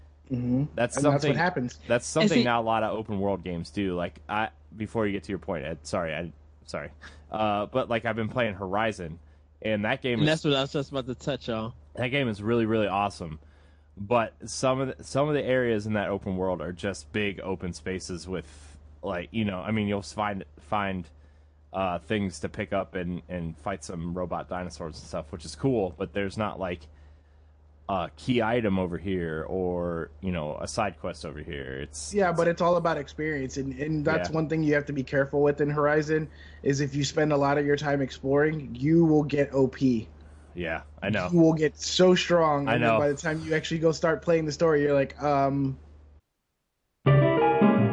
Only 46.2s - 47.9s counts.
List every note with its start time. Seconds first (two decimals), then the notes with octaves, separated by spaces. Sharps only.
47.06 C#2 G4 D5
47.22 E4
47.37 A#4 G#5
47.61 G#3 A#3 C#4 G4 G#4
47.78 A#2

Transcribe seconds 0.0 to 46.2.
hmm that's And something. that's what happens. That's something see- not a lot of open world games do. Like I before you get to your point, Ed. Sorry, I sorry, uh, but like I've been playing Horizon, and that game And is that's what I was just about to touch on. that game is really really awesome. But some of the, some of the areas in that open world are just big open spaces with like you know I mean you'll find find uh, things to pick up and and fight some robot dinosaurs and stuff, which is cool. But there's not like a key item over here or you know a side quest over here. It's Yeah, but it's all about experience, and, and that's Yeah. one thing you have to be careful with in Horizon. Is if you spend a lot of your time exploring, you will get OP. yeah, I know. You will get so strong. I and then know. By the time you actually go start playing the story, you're like, um.